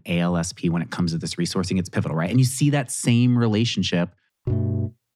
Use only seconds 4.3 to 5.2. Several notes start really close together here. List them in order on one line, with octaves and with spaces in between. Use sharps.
B2 G2 A3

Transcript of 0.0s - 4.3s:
ALSP when it comes to this resourcing, it's pivotal, right? And you see that same relationship